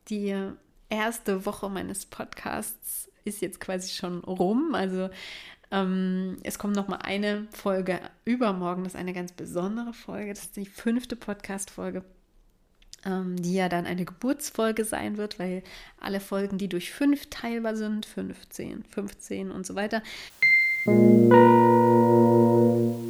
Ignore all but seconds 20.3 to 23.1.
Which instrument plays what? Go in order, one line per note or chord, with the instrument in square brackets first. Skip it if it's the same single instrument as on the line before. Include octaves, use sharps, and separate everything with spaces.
[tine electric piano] C7
[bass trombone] A#2 [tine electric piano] G#3
[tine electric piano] B4 A#5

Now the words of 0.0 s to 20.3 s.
Die erste Woche meines Podcasts ist jetzt quasi schon rum. Also ähm, es kommt noch mal eine Folge übermorgen. Das ist eine ganz besondere Folge. Das ist die fünfte Podcast-Folge die ja dann eine Geburtsfolge sein wird, weil alle Folgen, die durch fünf teilbar sind, 15, 15 und so weiter,